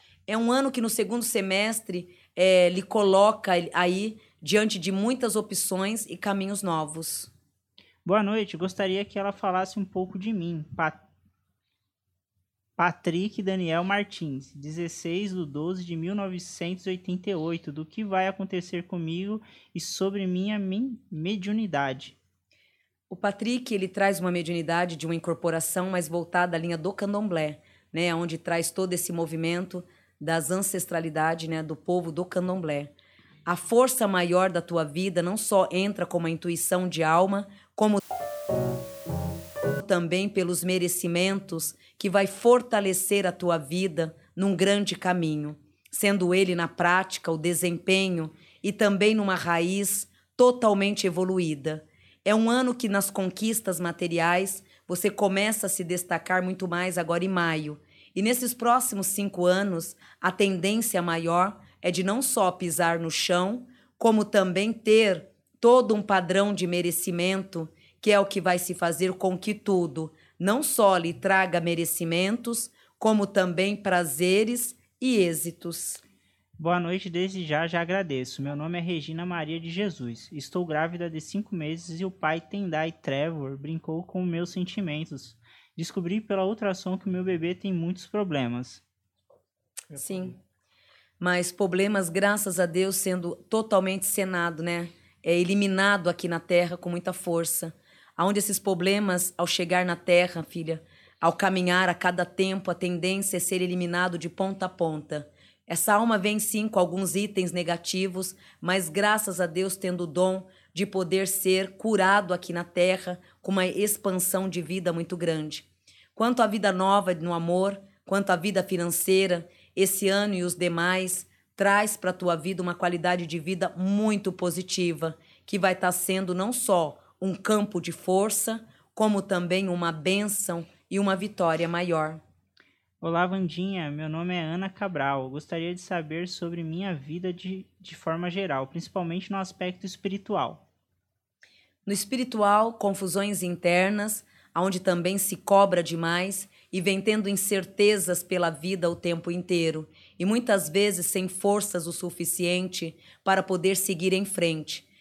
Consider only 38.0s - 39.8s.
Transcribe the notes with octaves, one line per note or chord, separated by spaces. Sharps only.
F5
D5 E5
C2 A#2 F#3 C#5 D#5
F2 C#3 E3
D5
C#3 E3 G#3 B4 C#5